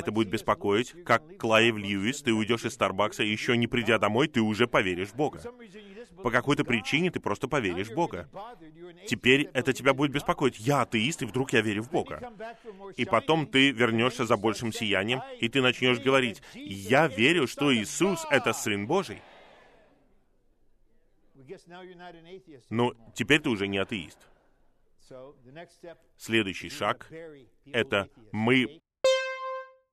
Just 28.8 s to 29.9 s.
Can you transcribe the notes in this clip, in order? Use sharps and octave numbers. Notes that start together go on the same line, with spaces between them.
C5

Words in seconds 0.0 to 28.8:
это будет беспокоить, как Клайв Льюис, ты уйдешь из Старбакса, и еще не придя домой, ты уже поверишь в Бога. По какой-то причине ты просто поверишь в Бога. Теперь это тебя будет беспокоить. Я атеист, и вдруг я верю в Бога. И потом ты вернешься за большим сиянием, и ты начнешь говорить, «Я верю, что Иисус— это Сын Божий». Но теперь ты уже не атеист. Следующий шаг— это мы